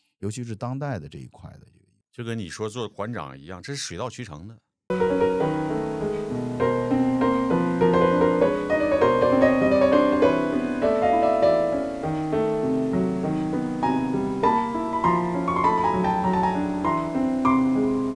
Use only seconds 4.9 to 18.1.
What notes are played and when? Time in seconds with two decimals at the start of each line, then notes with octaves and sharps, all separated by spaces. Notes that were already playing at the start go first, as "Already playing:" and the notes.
Already playing: F#3 B4
5.00 A#4
5.10 C#4
5.20 A#4
5.40 D#3 B4
5.70 A3
6.01 G#3
6.30 B2
6.60 B2 A#4 C5
6.91 C4
7.21 A#3 A#4 C5
7.50 F3 B4
7.81 F3 A#4
7.94 C5
8.01 B4
8.11 D4
8.21 A#4 C5
8.41 G#3 B4 C#5
8.70 D#4 D#5
8.80 D5
8.91 C#5
9.01 B2 A#4 C5
9.21 C5 D5
9.32 C4
9.41 C#5 D#5
9.61 G3 D#5
9.71 D5
9.81 C#5
9.91 D4 C5 D5
10.12 C5
10.22 E3 B4 C#5
10.53 B3
10.82 A3 D5 E5
11.02 D#5 F5
11.13 E4
11.22 D5 E5
11.42 E3 D5 E5
11.72 C#4
12.03 D#3
12.32 A3
12.63 C3
12.93 F#3
13.23 D#3
13.53 B3
13.83 C3 G#5 A#5
14.13 G3
14.43 A#3 A5 B5
14.74 E4
14.93 B5
15.04 F3 A#5 C6
15.34 C#4
15.48 C#6
15.56 C6
15.64 A3 A5 B5
15.77 B5
15.84 G#5 A#5
15.94 F#3
16.04 G5 A5
16.24 F#3 A#5
16.33 A5
16.43 G#5 A#5
16.54 D4
16.84 E3 A#5 C6
17.15 C4
17.44 C3 C6 D6
17.75 G#3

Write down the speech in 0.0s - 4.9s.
尤其是当代的这一块的这个。就跟你说做馆长一样，这是水到渠成的。